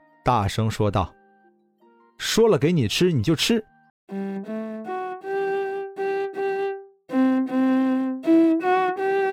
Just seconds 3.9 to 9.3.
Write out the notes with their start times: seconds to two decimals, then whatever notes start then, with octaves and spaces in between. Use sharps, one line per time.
4.10 G3
4.47 A3
4.86 F#4
5.23 G4
5.98 G4
6.36 G4
7.11 C4
7.49 C4
8.25 E4
8.62 F#4
9.00 G4